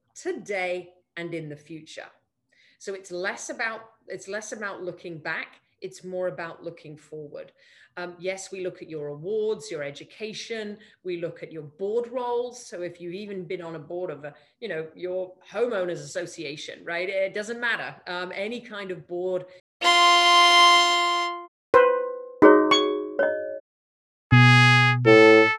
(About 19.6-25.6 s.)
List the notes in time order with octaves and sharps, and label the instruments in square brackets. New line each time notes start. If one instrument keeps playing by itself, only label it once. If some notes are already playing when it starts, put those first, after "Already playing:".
[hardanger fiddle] F4 C6
[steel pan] B4 C5
[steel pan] D#4 [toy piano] F#4 G#4 C#5
[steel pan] C#6
[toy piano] C#5 D#5
[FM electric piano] B2 [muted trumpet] G#4
[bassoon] A2 [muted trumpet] A4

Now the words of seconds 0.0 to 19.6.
today and in the future. So it's less about it's less about looking back it's more about looking forward. Um, yes, we look at your awards, your education, we look at your board roles. So if you've even been on a board of a, you know, your homeowners association, right? It doesn't matter. Um, any kind of board